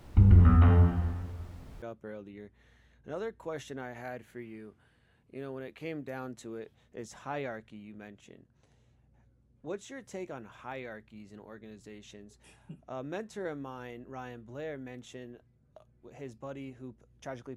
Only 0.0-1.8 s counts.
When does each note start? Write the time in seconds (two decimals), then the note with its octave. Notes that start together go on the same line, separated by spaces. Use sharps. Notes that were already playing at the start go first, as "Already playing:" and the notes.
0.17 G2
0.31 F2
0.44 E2
0.62 F2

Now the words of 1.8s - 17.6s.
up earlier. Another question I had for you, you know, when it came down to it, is hierarchy you mentioned. what's your take on hierarchies in organizations? A mentor of mine, Ryan Blair, mentioned uh, his buddy who tragically